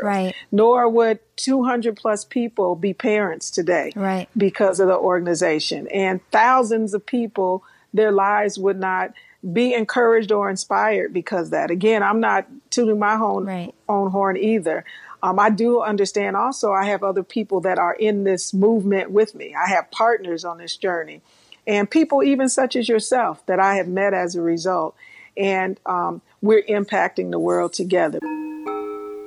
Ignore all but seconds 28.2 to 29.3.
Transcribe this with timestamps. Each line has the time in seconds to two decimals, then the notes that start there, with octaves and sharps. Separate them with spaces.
28.22 D#4 B4 A#5
28.66 G#4 G5 E6